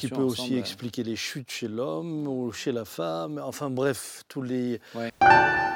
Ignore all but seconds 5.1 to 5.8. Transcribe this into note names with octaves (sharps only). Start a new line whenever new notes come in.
G5 A5 F#6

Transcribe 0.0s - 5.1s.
Ce qui peut aussi expliquer les chutes chez l'homme ou chez la femme, enfin bref, tous les,